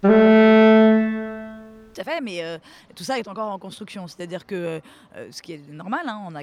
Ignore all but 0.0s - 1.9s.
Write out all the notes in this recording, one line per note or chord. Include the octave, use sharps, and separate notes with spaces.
G3
A3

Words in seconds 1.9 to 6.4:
à fait, mais euh, tout ça est encore en construction. C'est-à-dire que euh, ce qui est normal, hein, on n'a